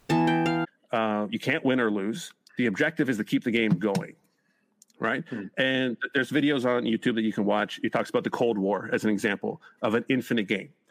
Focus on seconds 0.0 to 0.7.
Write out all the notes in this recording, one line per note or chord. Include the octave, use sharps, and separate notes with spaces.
E3 B3 A5
G5
F5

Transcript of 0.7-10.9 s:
Uh, you can't win or lose. The objective is to keep the game going, right? Mm-hmm. And there's videos on YouTube that you can watch. It talks about the Cold War as an example of an infinite game,